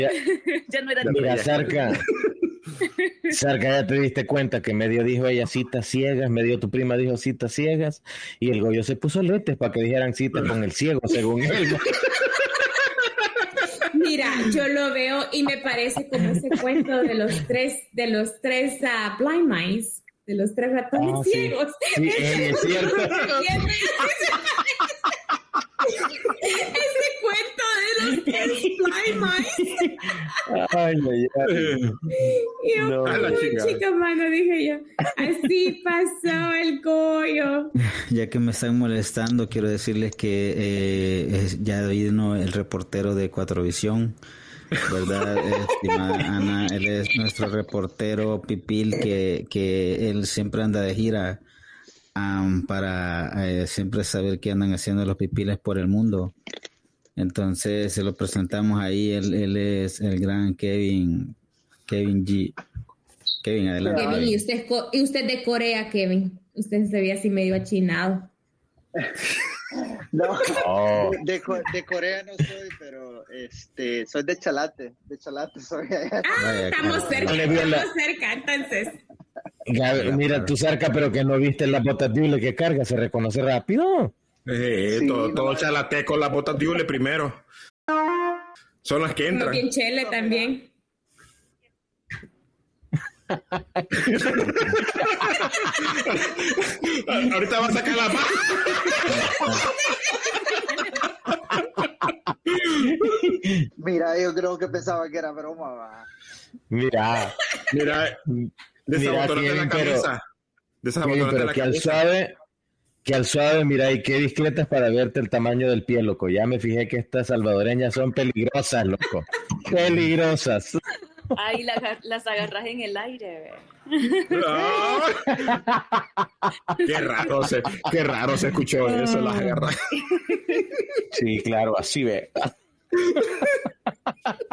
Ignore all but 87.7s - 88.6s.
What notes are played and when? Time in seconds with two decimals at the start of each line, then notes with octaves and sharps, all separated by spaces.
87.88 D#4
88.08 F4